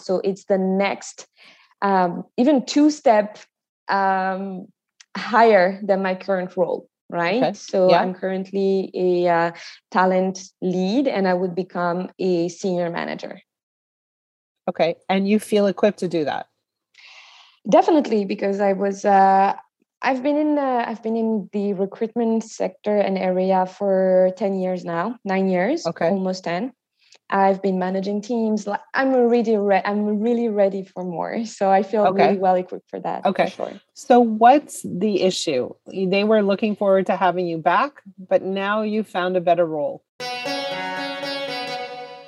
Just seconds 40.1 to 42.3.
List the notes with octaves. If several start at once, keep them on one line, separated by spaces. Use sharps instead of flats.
B3
C#4
F#3
C#4
C#4
B3
B3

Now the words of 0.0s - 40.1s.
So it's the next um even two step um higher than my current role right okay. so yeah. i'm currently a uh, talent lead and i would become a senior manager okay and you feel equipped to do that? Definitely because i was uh, i've been in uh, i've been in the recruitment sector and area for 10 years now 9 years okay. almost 10 I've been managing teams. I'm really re- I'm really ready for more. So I feel okay. really well equipped for that. Okay. For sure. So what's the issue? They were looking forward to having you back, but now you found a better role,